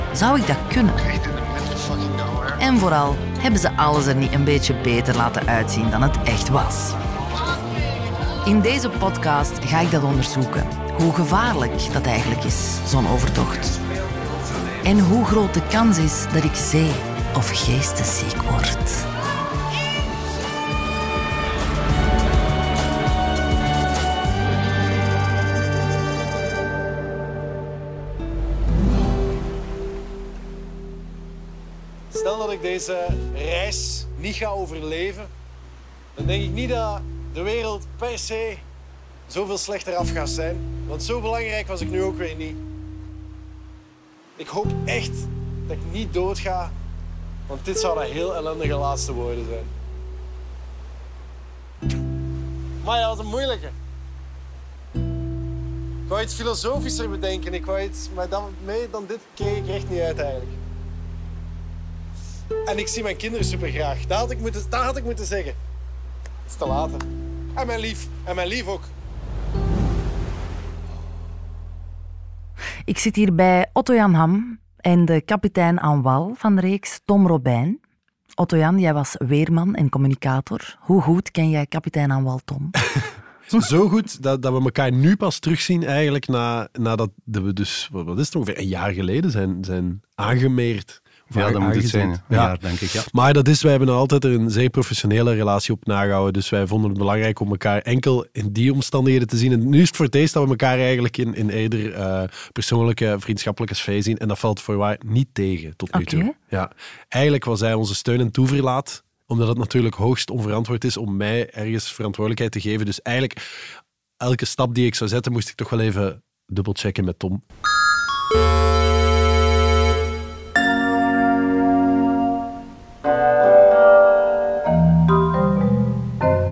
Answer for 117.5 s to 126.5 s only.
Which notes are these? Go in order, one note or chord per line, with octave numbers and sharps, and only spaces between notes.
D#6 F6 G#6
C#6
D#2 A4
F#2 A#3 F5 A6
B2 D3
G3 A3 B4
A#3
D#2 E3 A#3 D#5 F5 A#5
G4 B5 C6 D#6 F6
D3 G3 C5
B2 G#3
F#2 D#3 C4 C5 D#5